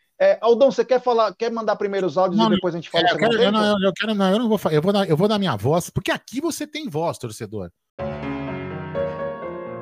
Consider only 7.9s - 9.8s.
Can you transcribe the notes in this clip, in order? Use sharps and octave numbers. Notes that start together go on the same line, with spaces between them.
D2 C#5
C#3
F#2
D#3
A#3 C#5
A#3 C#5
F3 C5
A#2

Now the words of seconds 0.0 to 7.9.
É, Aldão, você quer falar, quer mandar primeiro os áudios não, e depois a gente fala é, eu, quero, eu, não, eu, quero, não, eu não vou eu vou dar, eu vou dar minha voz, porque aqui você tem voz, torcedor.